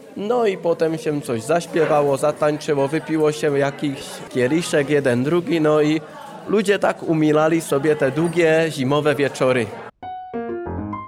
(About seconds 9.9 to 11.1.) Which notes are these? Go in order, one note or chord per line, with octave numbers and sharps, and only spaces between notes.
F#5
A#3
F4
F1
G#2
C6